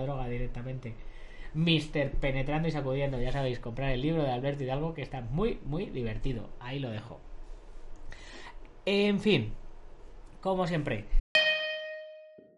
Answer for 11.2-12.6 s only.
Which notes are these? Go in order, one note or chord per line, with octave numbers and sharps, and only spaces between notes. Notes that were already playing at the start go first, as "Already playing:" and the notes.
D#5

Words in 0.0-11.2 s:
droga directamente. Mister Penetrando y Sacudiendo. Ya sabéis, comprar el libro de Alberto Hidalgo que está muy, muy divertido. Ahí lo dejo. En fin, como siempre.